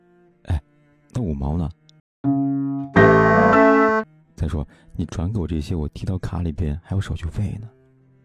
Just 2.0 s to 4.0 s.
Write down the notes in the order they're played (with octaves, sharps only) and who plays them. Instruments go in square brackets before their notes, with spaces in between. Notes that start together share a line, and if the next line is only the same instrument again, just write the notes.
[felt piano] C#3
[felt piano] A1 G6 A#6 [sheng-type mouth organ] A3 [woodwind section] G4
[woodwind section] G3 A#3
[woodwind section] C#4 E5 [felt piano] A4 E6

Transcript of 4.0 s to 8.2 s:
再说你转给我这些，我提到卡里边还有手续费呢。